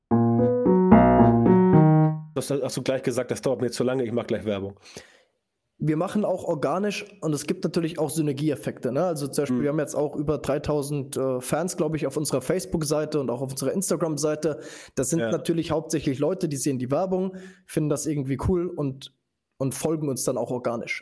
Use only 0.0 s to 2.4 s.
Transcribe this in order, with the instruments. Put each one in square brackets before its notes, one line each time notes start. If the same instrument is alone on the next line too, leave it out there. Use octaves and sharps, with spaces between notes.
[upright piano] A#2
B3
F#3
B1
A#2
F#3
D#3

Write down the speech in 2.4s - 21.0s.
du, hast du gleich gesagt, das dauert mir zu lange, ich mache gleich Werbung? Wir machen auch organisch und es gibt natürlich auch Synergieeffekte. Ne? Also zum Beispiel, mhm. wir haben jetzt auch über 3000 äh, Fans, glaube ich, auf unserer Facebook-Seite und auch auf unserer Instagram-Seite. Das sind ja. natürlich hauptsächlich Leute, die sehen die Werbung, finden das irgendwie cool und und folgen uns dann auch organisch.